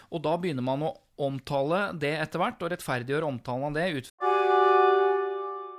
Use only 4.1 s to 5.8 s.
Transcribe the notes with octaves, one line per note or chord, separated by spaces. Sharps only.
F#4 G4 D5 F#5 G#5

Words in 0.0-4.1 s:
Og da begynner man å omtale det etter hvert, og rettferdiggjøre omtalen av det ut